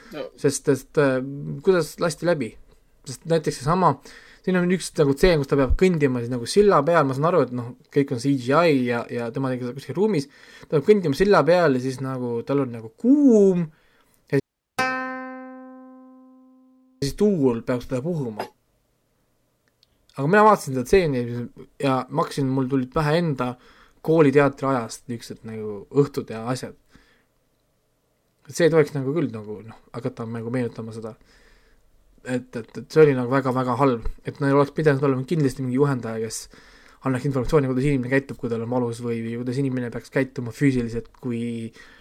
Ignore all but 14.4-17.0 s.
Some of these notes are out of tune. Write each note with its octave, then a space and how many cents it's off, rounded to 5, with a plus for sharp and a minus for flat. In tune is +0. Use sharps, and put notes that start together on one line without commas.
C4 -20